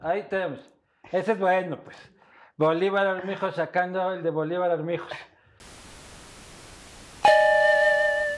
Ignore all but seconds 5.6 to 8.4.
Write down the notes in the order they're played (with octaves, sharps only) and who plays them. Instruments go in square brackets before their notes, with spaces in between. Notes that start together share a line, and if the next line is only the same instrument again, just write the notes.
[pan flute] D5 [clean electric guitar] D#5 G#5